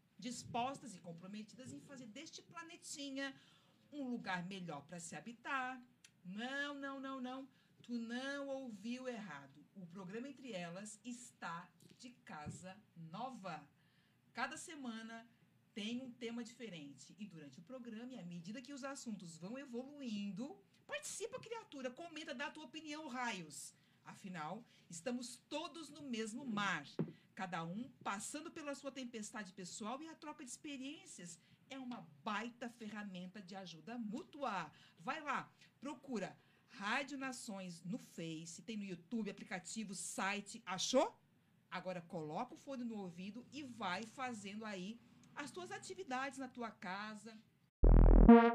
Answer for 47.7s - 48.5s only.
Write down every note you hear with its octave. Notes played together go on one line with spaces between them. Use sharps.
E1
A#3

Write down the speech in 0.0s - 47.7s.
dispostas e comprometidas em fazer deste planetinha um lugar melhor para se habitar. Não, não, não, não. Tu não ouviu errado. O programa Entre Elas está de casa nova. Cada semana tem um tema diferente. E durante o programa, e à medida que os assuntos vão evoluindo, participa, criatura, comenta, dá a tua opinião, raios. Afinal, estamos todos no mesmo mar. Cada um passando pela sua tempestade pessoal e a troca de experiências é uma baita ferramenta de ajuda mútua. Vai lá, procura Rádio Nações no Face, tem no YouTube, aplicativo, site. Achou? Agora coloca o fone no ouvido e vai fazendo aí as tuas atividades na tua casa,